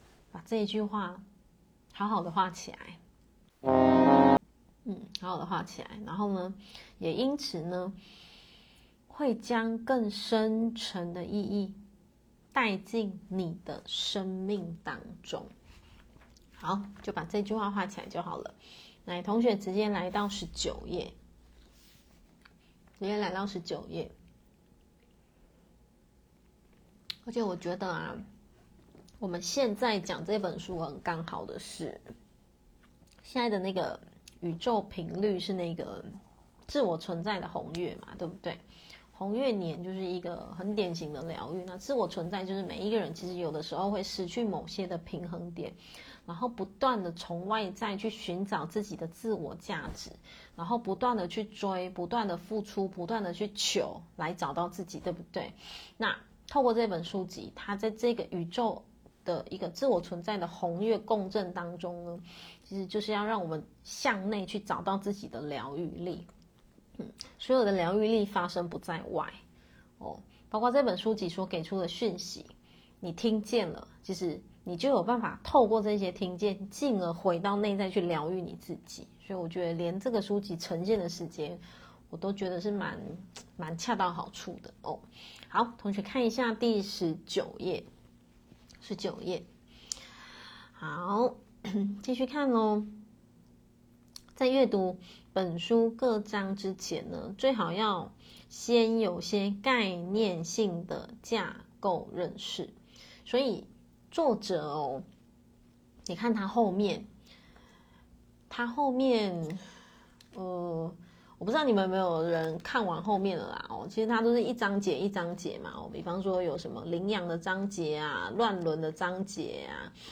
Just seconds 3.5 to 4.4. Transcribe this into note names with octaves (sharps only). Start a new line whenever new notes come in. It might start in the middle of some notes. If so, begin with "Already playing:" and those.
F#2 C3 F3 C4 D#4
C#3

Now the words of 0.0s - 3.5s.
把这一句话好好的画起来，